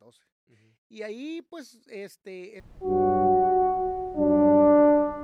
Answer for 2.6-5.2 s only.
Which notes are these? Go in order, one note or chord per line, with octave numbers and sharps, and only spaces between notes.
G2 F#3 F#4
G2 F#3 D4